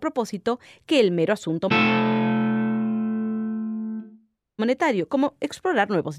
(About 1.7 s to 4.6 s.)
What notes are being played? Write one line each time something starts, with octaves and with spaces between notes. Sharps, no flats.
A3 F4 A4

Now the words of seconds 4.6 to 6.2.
monetario, como explorar nuevos